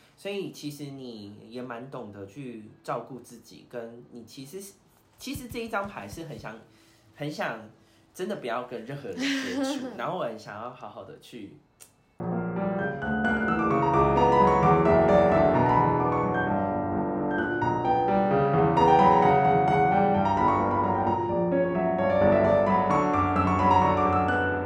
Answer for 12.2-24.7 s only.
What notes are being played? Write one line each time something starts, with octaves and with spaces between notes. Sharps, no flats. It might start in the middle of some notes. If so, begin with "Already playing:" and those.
Already playing: A#1 A#2 F#3
A#3
G3
C#3 G6
D2 F#6
A#3 F#6
F#6
E3 E6
D6
C#3 C#6
A#5
C#2 D6
B3 A#5
B5
F#3
C#6
E2 D6
F#1 E5
F#3 D5
D3 E5
B2 A#5
A#5
B5
E2
B3 D6
C#6
F#3
G6
G2
G1
G1
D3
G6
A#2 F#6
B1 A#5
B3 G5
G3
C#3
E2
B3 A#5
G5
F#3 B5
A#5
C#3 F#5
E2 F#5
E2 F#5
G3 G5
G2 G5
A#5
G1 B5
C#6
A#3
B5
F#3 A#5
G5
A#2 A#5
A#1 D5
C#4 C#5
C#5
F#3 E5
G2 C#5
D5
G1 D5
E5
G1 D5
F#3 B5
D3 C#6
F#2 D6
F#2 E6
C#6
F#3 B5
A#5
D3 C#6
D6
F#2
E6
B3 F#6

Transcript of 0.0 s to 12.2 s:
所以其实你也蛮懂得去照顾自己，跟你其实其实这一张牌是很想很想。真的不要跟任何人接触， 然后我很想要好好的去